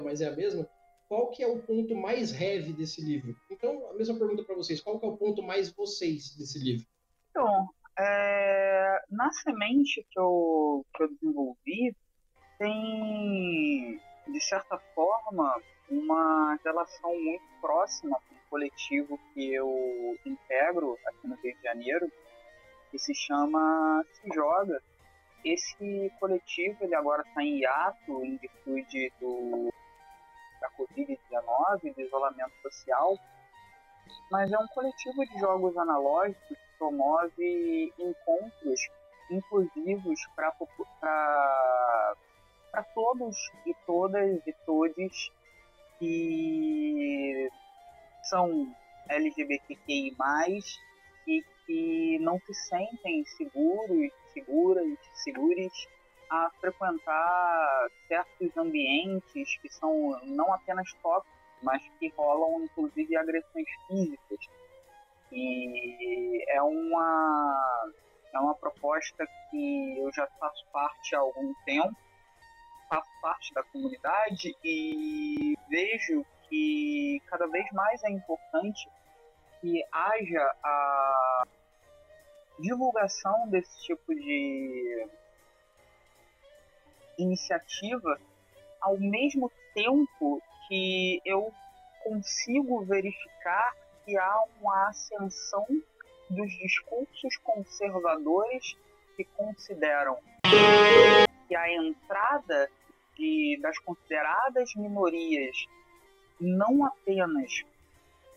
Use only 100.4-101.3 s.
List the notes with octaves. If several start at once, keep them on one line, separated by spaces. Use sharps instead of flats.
F#3
G#3 G#4
A#4
G#4 B4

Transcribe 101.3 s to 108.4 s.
que a entrada de, das consideradas minorias, não apenas